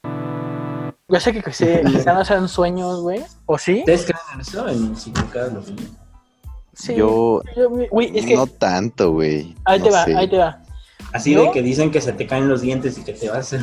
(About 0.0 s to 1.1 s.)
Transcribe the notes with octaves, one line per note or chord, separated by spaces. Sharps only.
B2 D3 E3